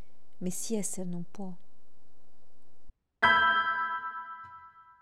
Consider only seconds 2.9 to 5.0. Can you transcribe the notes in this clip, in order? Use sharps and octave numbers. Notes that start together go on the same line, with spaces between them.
B5 E6 G6 G#6 B6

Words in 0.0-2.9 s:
Messia essere non può.